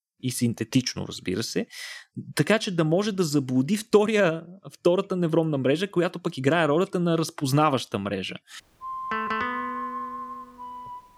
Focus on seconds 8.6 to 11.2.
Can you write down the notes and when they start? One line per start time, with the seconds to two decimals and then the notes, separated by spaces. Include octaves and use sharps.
8.81 C6
9.11 A3
9.30 A3
9.41 B3
10.58 B5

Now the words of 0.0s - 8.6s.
и синтетично, разбира се, така че да може да заблуди втория, втората невронна мрежа, която пък играе ролята на разпознаваща мрежа.